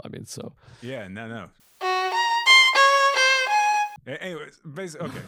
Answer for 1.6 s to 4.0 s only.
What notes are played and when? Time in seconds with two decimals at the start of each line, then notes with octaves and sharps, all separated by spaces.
1.82 F#4
2.14 A#5
2.46 C6
2.76 C#5
3.16 C5
3.49 G#5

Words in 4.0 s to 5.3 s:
Anyway, basically, okay.